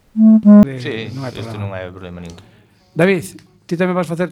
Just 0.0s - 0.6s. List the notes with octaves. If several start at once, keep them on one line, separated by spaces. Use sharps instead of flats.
A3
G#3